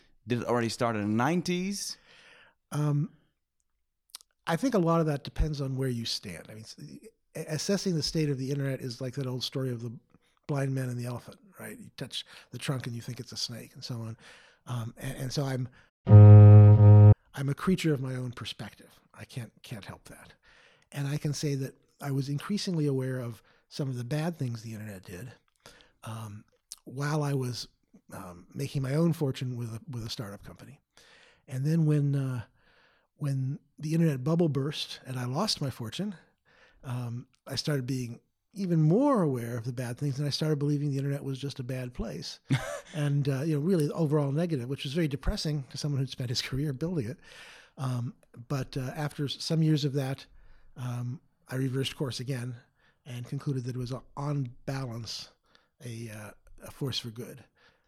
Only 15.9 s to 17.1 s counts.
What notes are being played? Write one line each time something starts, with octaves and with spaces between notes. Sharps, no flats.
G#2
G#2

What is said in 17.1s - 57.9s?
I'm a creature of my own perspective. I can't can't help that, and I can say that I was increasingly aware of some of the bad things the internet did, um, while I was um, making my own fortune with a with a startup company, and then when uh, when the internet bubble burst and I lost my fortune, um, I started being even more aware of the bad things, and I started believing the internet was just a bad place, and uh, you know, really overall negative, which was very depressing to someone who'd spent his career building it. Um, but uh, after some years of that, um, I reversed course again and concluded that it was on balance a, uh, a force for good.